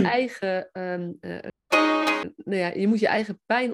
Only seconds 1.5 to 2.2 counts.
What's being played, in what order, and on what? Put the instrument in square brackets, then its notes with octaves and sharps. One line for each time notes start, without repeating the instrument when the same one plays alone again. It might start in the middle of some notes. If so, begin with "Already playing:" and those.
[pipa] G#3 C#4 G#4 D#5 [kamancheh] D#4
[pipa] G#3 C#4 G#4